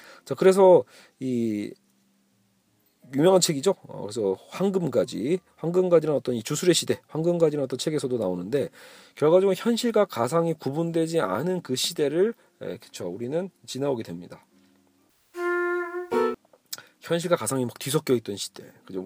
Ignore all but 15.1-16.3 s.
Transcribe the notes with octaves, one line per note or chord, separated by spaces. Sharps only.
F4
B3 F#4 A4 A#4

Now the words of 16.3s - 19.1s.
현실과 가상이 막 뒤섞여 있던 시대. 그죠?